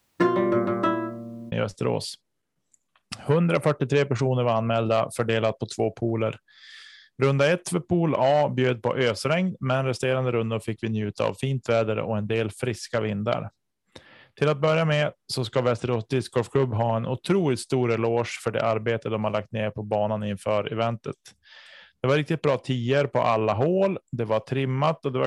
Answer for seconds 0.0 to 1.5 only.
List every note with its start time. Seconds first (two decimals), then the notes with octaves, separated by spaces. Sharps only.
0.20 B2 F4 F5
0.36 G3
0.52 A#2
0.67 A#2
0.83 E4 E5